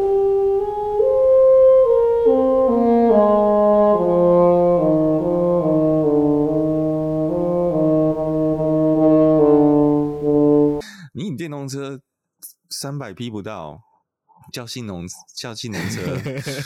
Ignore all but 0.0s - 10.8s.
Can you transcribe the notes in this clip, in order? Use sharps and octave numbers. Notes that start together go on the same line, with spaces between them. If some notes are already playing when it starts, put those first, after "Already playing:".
Already playing: G4
G#4
C5
A#4
C4
A#3
G#3
F3
D#3
F3
D#3
D3
D#3
F3
D#3
D#3
D#3
D#3
D3
D3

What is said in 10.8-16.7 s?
你以电动车三百匹不到。叫性能叫性能车，